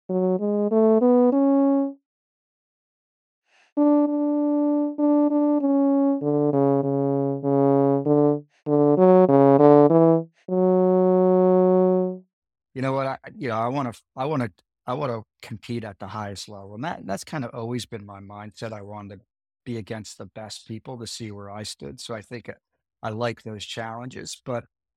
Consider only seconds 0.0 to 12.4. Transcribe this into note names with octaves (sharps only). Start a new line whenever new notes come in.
F#3
G#3
A3
B3
C#4
D4
D4
D4
D4
C#4
D3
C#3
C#3
C#3
D3
D3
F#3
C#3
D3
E3
F#3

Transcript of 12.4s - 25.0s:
you know what? I you know I want to I want to I want to compete at the highest level, and that that's kind of always been my mindset. I wanted to be against the best people to see where I stood. So I think I, I like those challenges, but